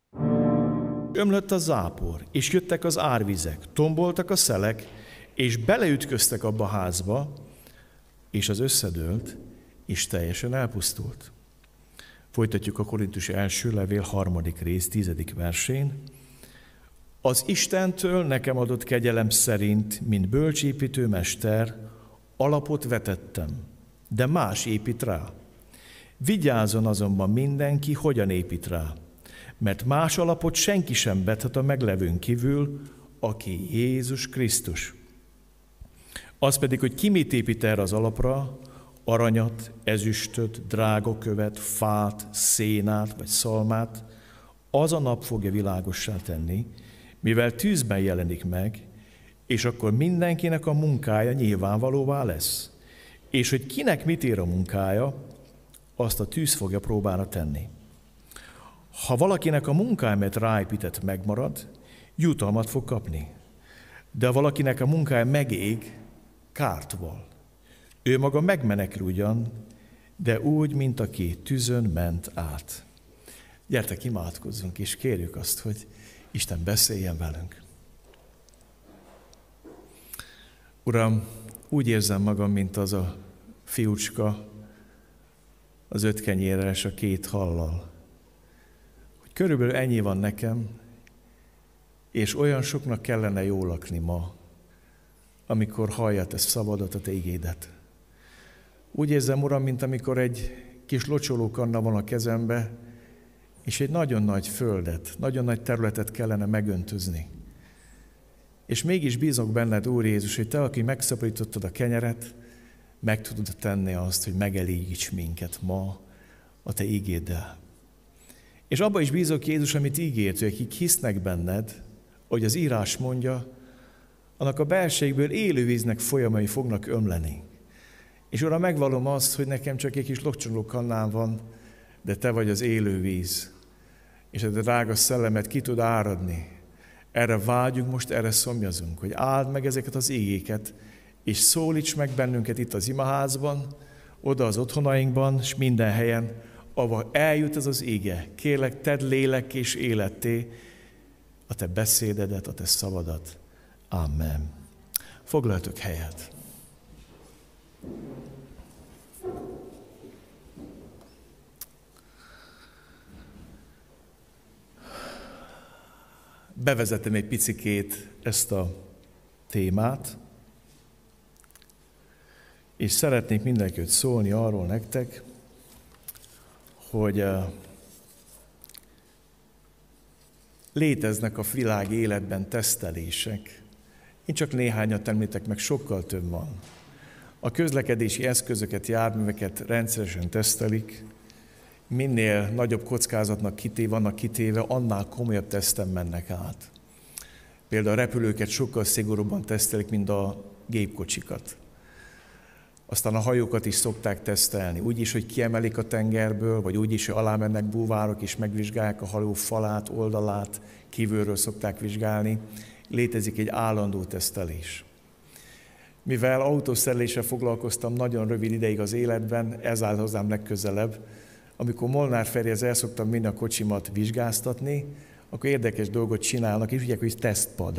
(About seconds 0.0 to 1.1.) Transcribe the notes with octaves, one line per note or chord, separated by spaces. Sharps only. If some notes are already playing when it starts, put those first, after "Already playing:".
D#2 B2 D3 F3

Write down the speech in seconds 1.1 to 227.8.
ömlött a zápor, és jöttek az árvizek, tomboltak a szelek, és beleütköztek abba a házba, és az összedőlt, és teljesen elpusztult. Folytatjuk a Korintus első levél harmadik rész, tizedik versén. Az Istentől nekem adott kegyelem szerint, mint bölcsépítő mester, alapot vetettem, de más épít rá. Vigyázzon azonban mindenki, hogyan épít rá, mert más alapot senki sem bethet a meglevőn kívül, aki Jézus Krisztus. Az pedig, hogy ki mit épít erre az alapra, aranyat, ezüstöt, drágokövet, fát, szénát vagy szalmát, az a nap fogja világossá tenni, mivel tűzben jelenik meg, és akkor mindenkinek a munkája nyilvánvalóvá lesz. És hogy kinek mit ér a munkája, azt a tűz fogja próbára tenni. Ha valakinek a munkája, mert ráépített, megmarad, jutalmat fog kapni. De ha valakinek a munkája megég, kárt val. Ő maga megmenekül ugyan, de úgy, mint aki tűzön ment át. Gyertek, imádkozzunk, és kérjük azt, hogy Isten beszéljen velünk. Uram, úgy érzem magam, mint az a fiúcska az öt kenyérrel és a két hallal. Hogy körülbelül ennyi van nekem, és olyan soknak kellene jól lakni ma, amikor hallja te szabadat, a te igédet. Úgy érzem, Uram, mint amikor egy kis locsolókanna van a kezembe, és egy nagyon nagy földet, nagyon nagy területet kellene megöntözni. És mégis bízok benned, Úr Jézus, hogy Te, aki megszaporítottad a kenyeret, meg tudod tenni azt, hogy megelégíts minket ma a Te ígéddel. És abba is bízok, Jézus, amit ígért, hogy akik hisznek benned, hogy az írás mondja, annak a belségből élő víznek folyamai fognak ömleni. És Uram, megvalom azt, hogy nekem csak egy kis lokcsoló kannám van, de Te vagy az élő víz, és a drága szellemet ki tud áradni. Erre vágyunk most, erre szomjazunk, hogy áld meg ezeket az égéket, és szólíts meg bennünket itt az imaházban, oda az otthonainkban, és minden helyen, ahol eljut ez az ége. Kérlek, tedd lélek és életté a te beszédedet, a te szavadat. Amen. Foglaltok helyet. Bevezetem egy picikét ezt a témát, és szeretnék mindenkit szólni arról nektek, hogy eh, léteznek a világ életben tesztelések. Én csak néhányat említek meg, sokkal több van. A közlekedési eszközöket, járműveket rendszeresen tesztelik, minél nagyobb kockázatnak kitéve, vannak kitéve, annál komolyabb teszten mennek át. Például a repülőket sokkal szigorúbban tesztelik, mint a gépkocsikat. Aztán a hajókat is szokták tesztelni, úgy is, hogy kiemelik a tengerből, vagy úgy is, hogy alá mennek búvárok, és megvizsgálják a hajó falát, oldalát, kívülről szokták vizsgálni. Létezik egy állandó tesztelés. Mivel autószereléssel foglalkoztam nagyon rövid ideig az életben, ez áll hozzám legközelebb, amikor Molnár Ferihez el szoktam minni a kocsimat vizsgáztatni, akkor érdekes dolgot csinálnak, és ugye, hogy tesztpad,